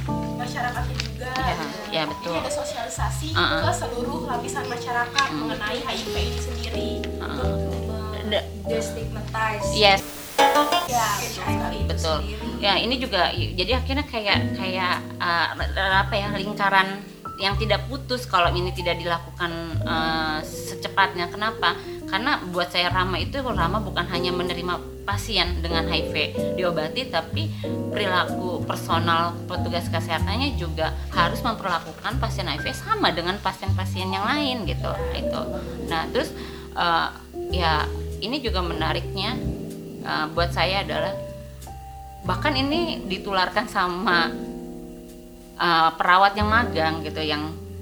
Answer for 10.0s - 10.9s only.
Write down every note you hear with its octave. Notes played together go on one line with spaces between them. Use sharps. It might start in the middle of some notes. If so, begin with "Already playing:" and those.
Already playing: D3
B2 F#3 A3 C#4
D4
F4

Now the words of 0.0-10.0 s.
masyarakatnya juga gitu. iya, betul. Jadi ada sosialisasi Uh-uh. ke seluruh lapisan masyarakat mengenai HIV ini sendiri. Da- destigmatize Yes.